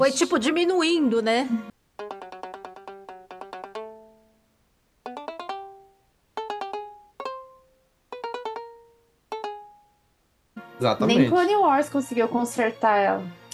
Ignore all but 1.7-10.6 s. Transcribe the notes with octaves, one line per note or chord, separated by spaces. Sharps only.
G#3
G3
F#3
F#3
F#3
G3
F#3
G3
G3
F#3
F#3
G3
F#3
G3
A3
B3
D4
E4
F4
G4
A4
G#4
G4
G#4
C#5
C5
B4
A#4
B4
A4
A#4
A4
G#4